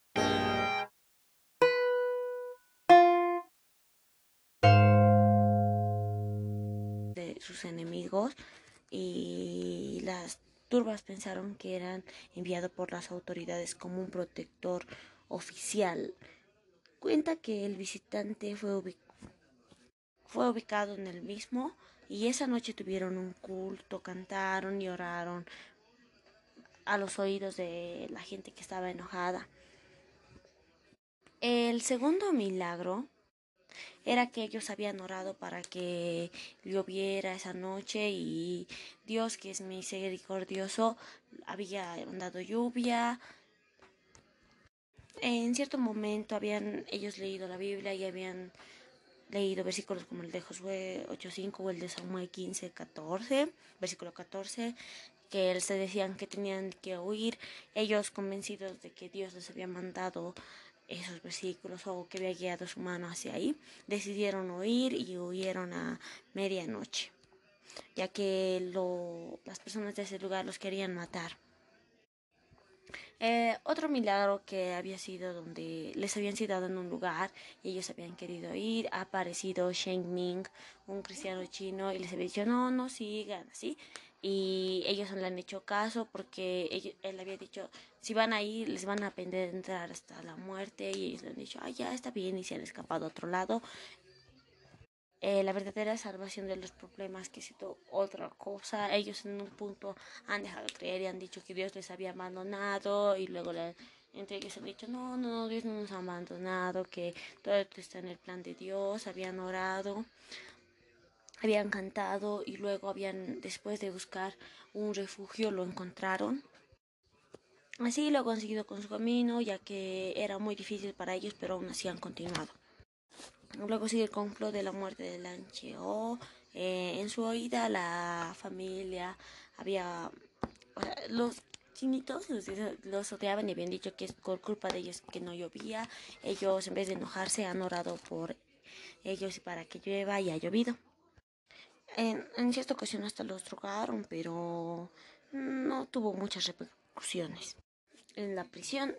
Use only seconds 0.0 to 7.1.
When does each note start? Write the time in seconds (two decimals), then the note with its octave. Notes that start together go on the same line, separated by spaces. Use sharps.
0.16 A#1 G2 B2 G#3 G5
1.62 B4
2.89 F4
4.63 G#2 C5 F5 C#7 E7